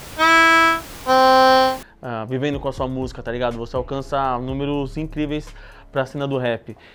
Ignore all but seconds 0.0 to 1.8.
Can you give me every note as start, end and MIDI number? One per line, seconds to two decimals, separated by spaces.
0.19 0.73 64
1.08 1.71 60